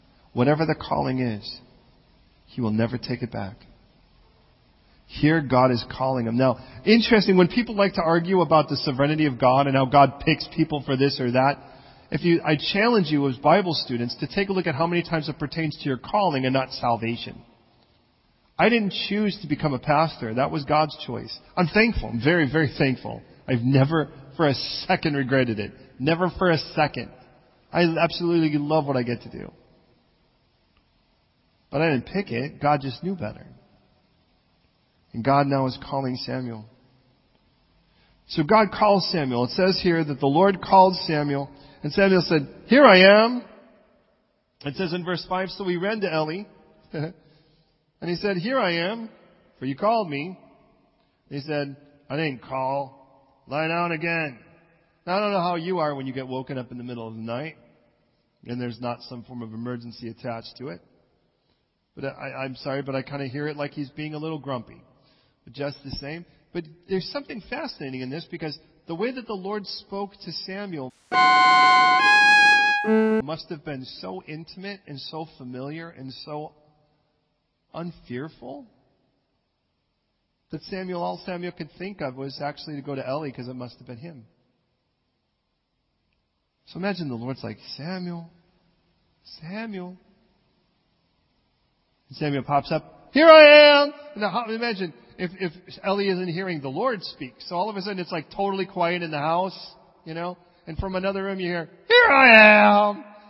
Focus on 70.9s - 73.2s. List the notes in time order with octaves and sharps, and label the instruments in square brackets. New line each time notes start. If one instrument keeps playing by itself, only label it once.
[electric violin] F#5 C6
G#5
A3